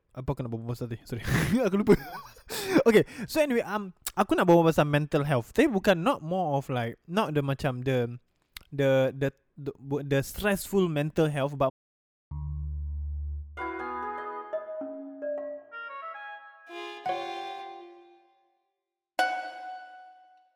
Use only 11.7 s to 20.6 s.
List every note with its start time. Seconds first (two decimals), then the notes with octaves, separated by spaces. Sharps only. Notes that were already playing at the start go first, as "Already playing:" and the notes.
12.31 D2
13.57 E4 F#4 B4 F5
13.79 B3 G#5
14.02 G#4
14.18 D#5
14.53 D#5
14.81 C#4
15.22 D5
15.38 F5
15.72 A#4
15.89 C#5
16.02 E5
16.15 G#5
16.69 F4 G#4
17.06 F4 G4 C#5 F#5
19.19 F#5